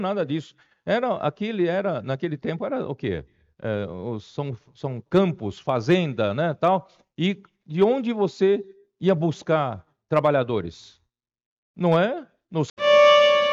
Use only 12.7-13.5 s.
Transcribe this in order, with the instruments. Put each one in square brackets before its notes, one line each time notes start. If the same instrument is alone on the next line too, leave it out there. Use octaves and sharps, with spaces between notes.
[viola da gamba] C#5 D5